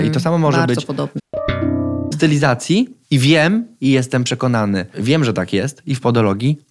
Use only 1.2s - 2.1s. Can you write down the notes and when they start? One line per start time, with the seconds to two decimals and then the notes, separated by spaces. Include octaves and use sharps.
1.34 D5 D#5
1.48 F#2 B2
1.62 C4 D4 E4